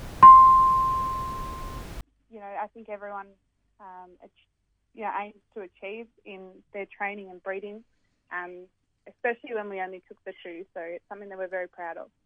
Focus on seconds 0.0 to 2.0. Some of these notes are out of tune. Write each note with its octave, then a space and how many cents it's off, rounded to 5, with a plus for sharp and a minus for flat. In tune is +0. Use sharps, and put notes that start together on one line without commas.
C6 +5